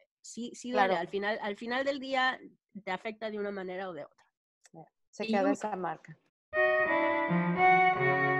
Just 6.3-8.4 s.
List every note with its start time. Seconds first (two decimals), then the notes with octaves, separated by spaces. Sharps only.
6.54 F#4 D#5
6.87 D4 E4
7.29 F3
7.58 F#4 F#5
7.97 C#3 F#4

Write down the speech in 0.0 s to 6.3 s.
sí, sí duele. Al, final, al final del día te afecta de una manera o de otra. Se queda esa marca.